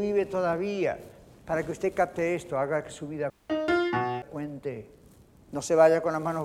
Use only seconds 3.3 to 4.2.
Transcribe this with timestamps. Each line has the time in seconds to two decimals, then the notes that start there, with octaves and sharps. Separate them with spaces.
3.50 D#4
3.68 F4
3.93 B2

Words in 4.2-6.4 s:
cuente. No se vaya con las manos